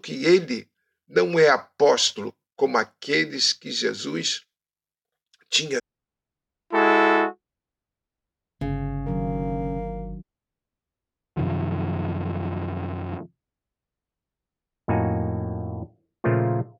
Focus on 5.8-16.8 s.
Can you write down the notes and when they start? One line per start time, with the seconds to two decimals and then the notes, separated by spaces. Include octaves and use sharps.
6.72 G#3 E4 F#4 A4
8.61 G1 C#3
9.06 D#3 F#3 A#3 D4
11.37 F#2 C3 D#3 F3
14.88 F2 A2 A#3 D#4 F#4 G#5
16.24 A#2 C#3 F3 A3 A#3 F4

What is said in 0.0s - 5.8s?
que ele não é apóstolo como aqueles que Jesus tinha